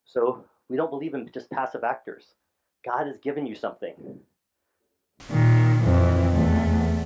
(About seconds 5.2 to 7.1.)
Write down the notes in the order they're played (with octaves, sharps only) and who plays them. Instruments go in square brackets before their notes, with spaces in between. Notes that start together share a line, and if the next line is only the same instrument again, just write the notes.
[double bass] A#2 [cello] D#3
[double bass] F2 [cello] E3
[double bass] E2 [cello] A3